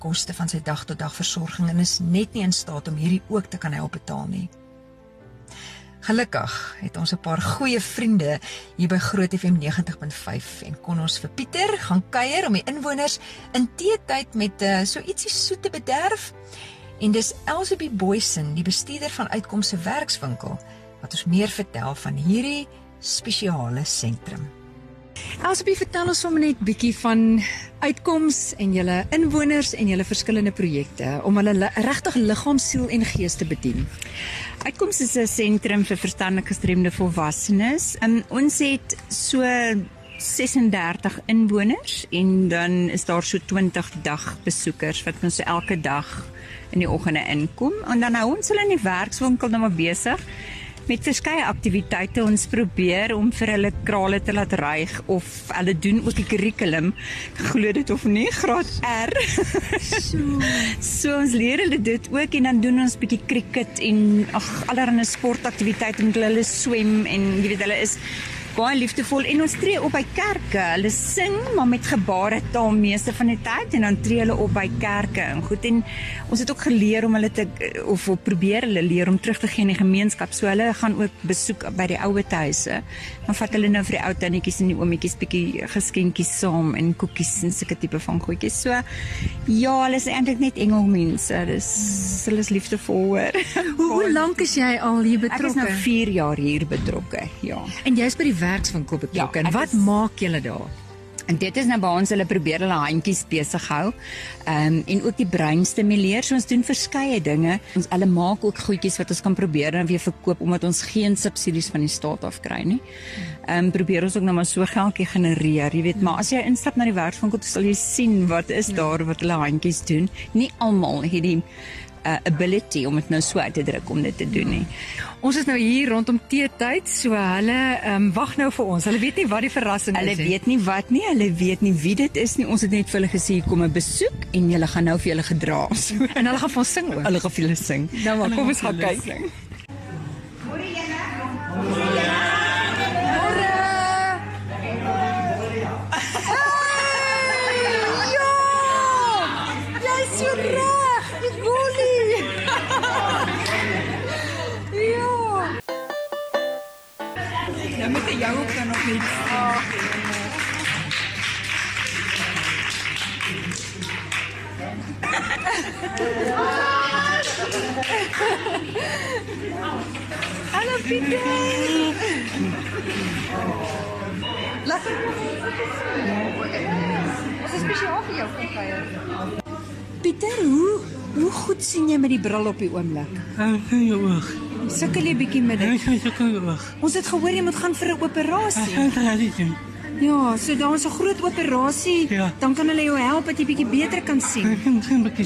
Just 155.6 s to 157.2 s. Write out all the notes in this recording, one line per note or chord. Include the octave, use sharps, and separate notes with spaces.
E3 C4 C5
D5
D5
E3 C4 D5
E3 A3 D4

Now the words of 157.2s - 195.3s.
Hallo Pieter. Laat Wat is speciaal vir jou kom kuier? Pieter, hoe hoe goed sien jy met die bril op die oomblik? Ek sien jou oog. Sukkel jy bietjie met dit? Ek sukkel wag. Ons het gehoor jy moet gaan vir 'n operasie. Ek gaan dit doen. Ja, so daar is 'n groot operasie. Ja. Dan kan hulle jou help dat jy bietjie beter kan sien. Ek kan geen bietjie